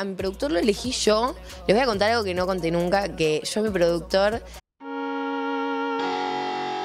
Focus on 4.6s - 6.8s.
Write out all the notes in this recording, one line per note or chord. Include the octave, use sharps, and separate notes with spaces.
C#4 A#4
F#4 G#4